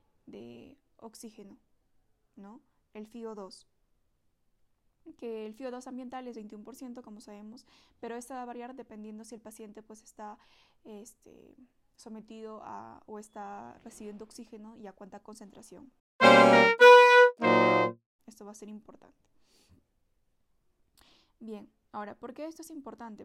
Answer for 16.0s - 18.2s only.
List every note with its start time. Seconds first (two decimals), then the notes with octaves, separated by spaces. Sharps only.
16.20 B2 G3 A#3 C#4 C5
16.50 A#4
16.80 B4
17.40 A#2 F#3 A#3 D#4 C5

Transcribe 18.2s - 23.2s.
Esto va a ser importante. Bien, ahora, ¿por qué esto es importante?